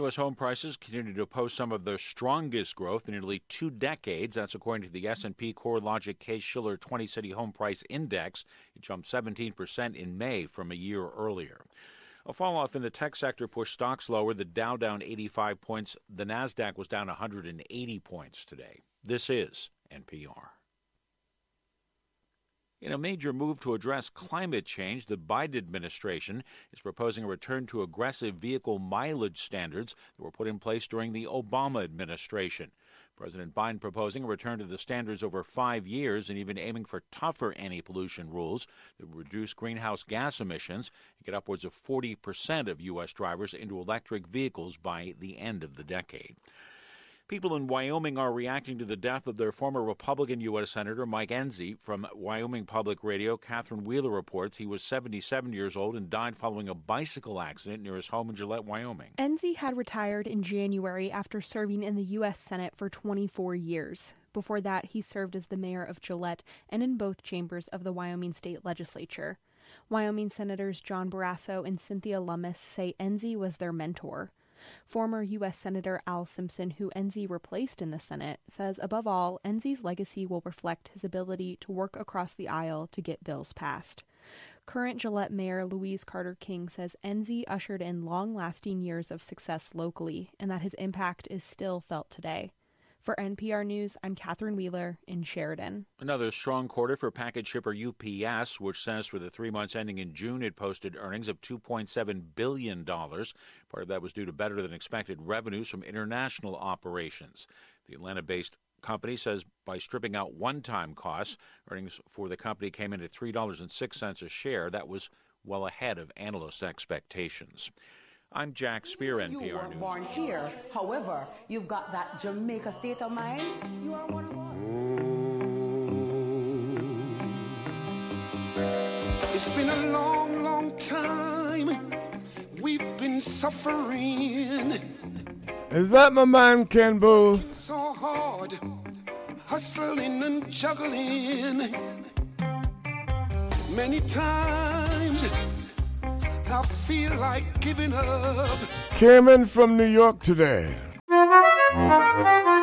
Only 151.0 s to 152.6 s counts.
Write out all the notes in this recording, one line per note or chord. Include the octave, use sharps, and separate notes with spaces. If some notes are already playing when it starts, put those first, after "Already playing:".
F4
F#4
E5
C#5
F2
D#4
A#4
G#2
G4
F4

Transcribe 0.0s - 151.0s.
U.S. home prices continue to post some of their strongest growth in nearly two decades. That's according to the S&P CoreLogic Case-Shiller 20 City Home Price Index. It jumped 17% in May from a year earlier. A fall off in the tech sector pushed stocks lower. The Dow down 85 points. The Nasdaq was down 180 points today. This is NPR. In a major move to address climate change, the Biden administration is proposing a return to aggressive vehicle mileage standards that were put in place during the Obama administration. President Biden proposing a return to the standards over five years and even aiming for tougher anti pollution rules that would reduce greenhouse gas emissions and get upwards of 40% of U.S. drivers into electric vehicles by the end of the decade. People in Wyoming are reacting to the death of their former Republican U.S. Senator Mike Enzi. From Wyoming Public Radio, Catherine Wheeler reports he was 77 years old and died following a bicycle accident near his home in Gillette, Wyoming. Enzi had retired in January after serving in the U.S. Senate for 24 years. Before that, he served as the mayor of Gillette and in both chambers of the Wyoming State Legislature. Wyoming Senators John Barrasso and Cynthia Lummis say Enzi was their mentor. Former U.S. Senator Al Simpson, who Enzi replaced in the Senate, says above all, Enzi's legacy will reflect his ability to work across the aisle to get bills passed. Current Gillette Mayor Louise Carter King says Enzi ushered in long lasting years of success locally and that his impact is still felt today. For NPR News, I'm Catherine Wheeler in Sheridan. Another strong quarter for package shipper UPS, which says for the three months ending in June, it posted earnings of $2.7 billion. Part of that was due to better than expected revenues from international operations. The Atlanta based company says by stripping out one time costs, earnings for the company came in at $3.06 a share. That was well ahead of analyst expectations. I'm Jack Speer, NPR you were born here. However, you've got that Jamaica state of mind. You are one of us. It's been a long, long time. We've been suffering Is that my man Ken Boothe? so hard, hustling and juggling. Many times I feel like giving up. Came in from New York today.